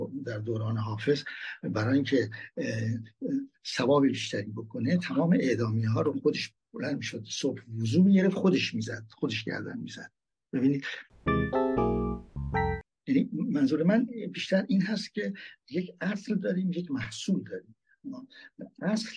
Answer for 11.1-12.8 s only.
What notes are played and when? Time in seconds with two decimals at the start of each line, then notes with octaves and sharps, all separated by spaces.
11.26 D#2 C3 E3 G#3 D6 A6
11.53 C4 G4 G#4 E5 A5
11.76 B1 F#3 A#3 E4 G#4 D6
12.36 C#2
12.53 C2 F2 A4 G5 A#5 B6